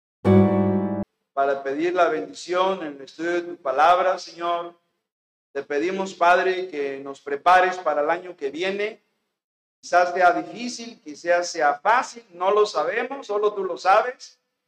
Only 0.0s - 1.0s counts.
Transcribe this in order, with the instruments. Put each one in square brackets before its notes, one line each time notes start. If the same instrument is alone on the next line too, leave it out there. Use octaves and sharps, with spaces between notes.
[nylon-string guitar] G#2 G3 E4 F#4 D5 F#5